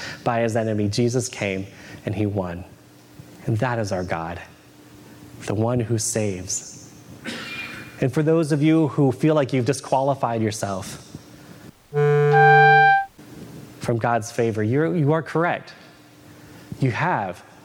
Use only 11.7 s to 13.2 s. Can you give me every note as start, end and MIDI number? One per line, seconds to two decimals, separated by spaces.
11.94 12.89 50
12.33 13.01 79